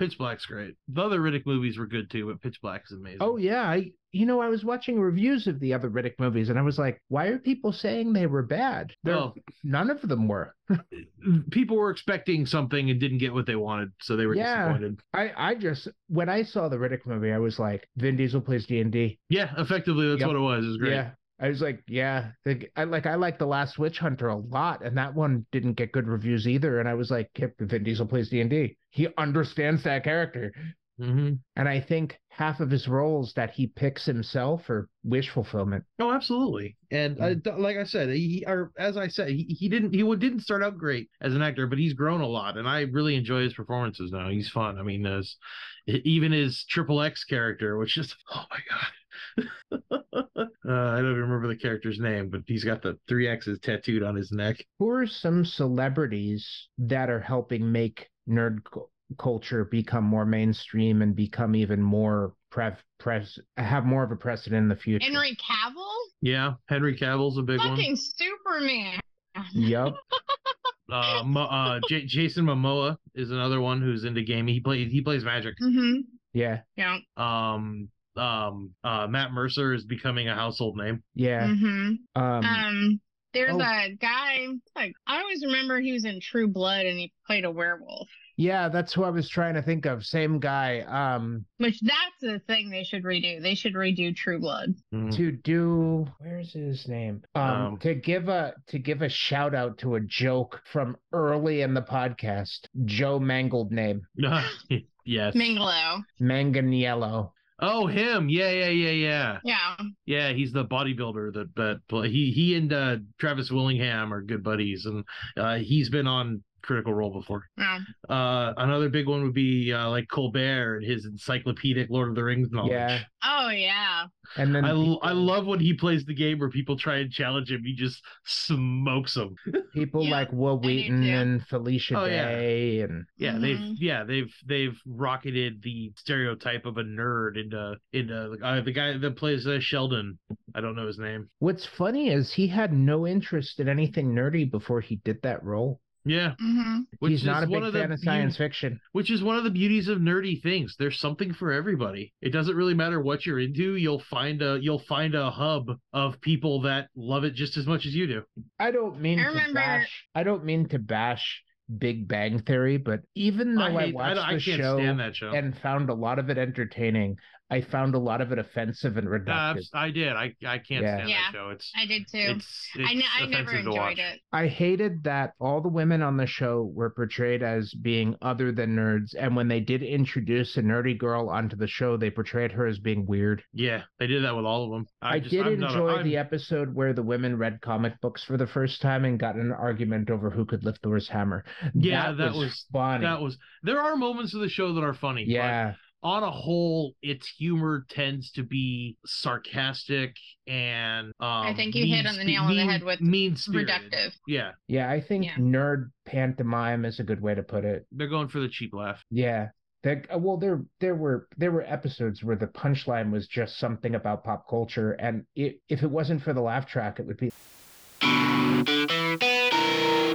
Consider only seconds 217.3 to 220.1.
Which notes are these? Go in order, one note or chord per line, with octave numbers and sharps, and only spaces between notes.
B2 D3
D3
E3
B3
E3 A#4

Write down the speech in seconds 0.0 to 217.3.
Pitch Black's great. The other Riddick movies were good too, but Pitch Black is amazing. Oh yeah, I you know I was watching reviews of the other Riddick movies and I was like, why are people saying they were bad? They're, Well, none of them were. people were expecting something and didn't get what they wanted, so they were Yeah. disappointed. I I just when I saw the Riddick movie, I was like, Vin Diesel plays D and D. Yeah, effectively, that's Yep. what it was. It was great. Yeah. I was like, yeah, the, I like I like the Last Witch Hunter a lot, and that one didn't get good reviews either. And I was like, yep, Vin Diesel plays D and D. He understands that character, hmm and I think half of his roles that he picks himself are wish fulfillment. Oh, absolutely. And uh, th- like I said, he or as I said, he, he didn't he didn't start out great as an actor, but he's grown a lot, and I really enjoy his performances now. He's fun. I mean, as even his Triple X character, which is oh my god. uh, I don't even remember the character's name, but he's got the three X's tattooed on his neck. Who are some celebrities that are helping make nerd culture become more mainstream and become even more prev pres have more of a precedent in the future? Henry Cavill? Yeah, Henry Cavill's a big one. Fucking Superman. Yep. Uh, Mo- uh, J- Jason Momoa is another one who's into gaming. He plays he plays Magic. hmm Yeah. Yeah. Um, um, uh, Matt Mercer is becoming a household name. Yeah. hmm Um, Um, there's oh. a guy, like, I always remember he was in True Blood and he played a werewolf, yeah, that's who I was trying to think of. Same guy. Um, which that's the thing they should redo. They should redo True Blood. to do where's his name? Um, Um, to give a to give a shout out to a joke from early in the podcast. Joe Mangled name yes. Mingalo. Manganiello. Oh, him. Yeah, yeah, yeah, yeah. Yeah. Yeah, he's the bodybuilder that that play. He he and uh, Travis Willingham are good buddies, and uh, he's been on Critical Role before. Yeah. Uh, another big one would be uh, like Colbert and his encyclopedic Lord of the Rings knowledge. Yeah. Oh, yeah. And then I, people, I love when he plays the game where people try and challenge him. He just smokes them. people Yeah, like Will do Wheaton and Felicia Oh, yeah. Day and Yeah, Mhm. they've yeah they've they've rocketed the stereotype of a nerd into into uh, the guy that plays uh, Sheldon. I don't know his name. what's funny is he had no interest in anything nerdy before he did that role. Yeah, hmm which He's not is a one big of the fan of beau- science fiction. which is one of the beauties of nerdy things. There's something for everybody. It doesn't really matter what you're into. You'll find a you'll find a hub of people that love it just as much as you do. I don't mean I to remember- bash. I don't mean to bash Big Bang Theory, but even though I, I, hate, I, watched I the can't show stand that show. and found a lot of it entertaining, I found a lot of it offensive and Uh. I did. I I can't Yeah. stand Yeah. that show. It's I did too. it's, it's I, n- I never offensive to watch. enjoyed it. I hated that all the women on the show were portrayed as being other than nerds, and when they did introduce a nerdy girl onto the show, they portrayed her as being weird. Yeah, they did that with all of them. I, just- did I'm not a- enjoy the episode where the women read comic books for the first time and got an argument over who could lift Thor's hammer. Yeah, that was- funny. That was there are moments of the show that are funny. but yeah, on a whole, its humor tends to be sarcastic and um, I think you hit on the nail on the head with mean Reductive. Yeah, yeah. I think Yeah. nerd pantomime is a good way to put it. they're going for the cheap laugh. Yeah. That, uh, well, there there were there were episodes where the punchline was just something about pop culture, and it, if it wasn't for the laugh track, it would be